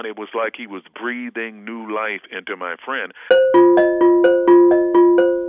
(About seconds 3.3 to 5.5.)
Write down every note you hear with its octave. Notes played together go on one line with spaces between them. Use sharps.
C5
F4
D#5
F4
C5
F4
D#5
F4
C5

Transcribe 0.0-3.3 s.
It was like he was breathing new life into my friend.